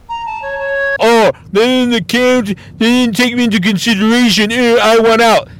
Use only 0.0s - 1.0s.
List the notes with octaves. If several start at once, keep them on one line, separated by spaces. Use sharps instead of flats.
A#5
A5
C#5
C#5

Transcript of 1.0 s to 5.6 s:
Oh, they didn't take me into consideration. Ew, I went out.